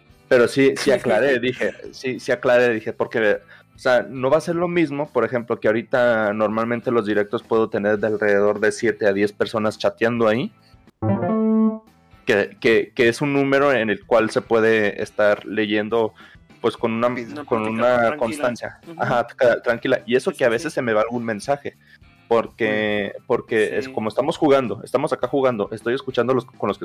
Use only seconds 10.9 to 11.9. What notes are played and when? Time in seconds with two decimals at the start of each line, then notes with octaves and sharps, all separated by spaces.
11.02 A2
11.09 G3
11.15 A#2
11.22 F3
11.28 A3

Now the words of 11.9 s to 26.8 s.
que, es un número en el cual se puede estar leyendo pues con una, con una constancia. Tranquila. Y eso que a veces se me va algún mensaje porque porque es como estamos jugando estamos acá jugando estoy escuchando los con los que